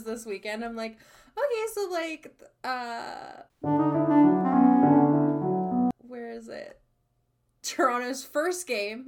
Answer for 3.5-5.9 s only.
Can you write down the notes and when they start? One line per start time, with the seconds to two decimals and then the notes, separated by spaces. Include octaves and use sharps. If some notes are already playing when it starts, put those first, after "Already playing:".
3.64 D3 D4
3.78 D#4
3.92 D4 E4
4.09 D4
4.23 F#3
4.44 C4
4.53 B3 C#4
4.83 D3
5.12 E4
5.41 F#3
5.71 B3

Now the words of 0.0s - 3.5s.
this weekend. I'm like, okay, so like, uh,